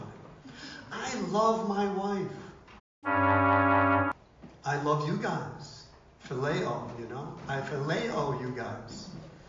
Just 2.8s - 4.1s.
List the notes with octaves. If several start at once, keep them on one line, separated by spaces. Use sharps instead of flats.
G2 C#4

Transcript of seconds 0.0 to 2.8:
on it. I love my wife.